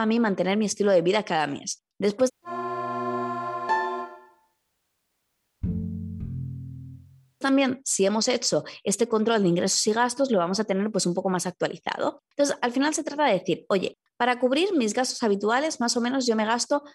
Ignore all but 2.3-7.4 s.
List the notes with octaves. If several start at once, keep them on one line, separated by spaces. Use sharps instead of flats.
B2 F4
A5
F#2 D3 F3 A3
C3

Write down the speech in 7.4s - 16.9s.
también, si hemos hecho este control de ingresos y gastos, lo vamos a tener pues un poco más actualizado. Entonces, al final se trata de decir, oye, para cubrir mis gastos habituales, más o menos yo me gasto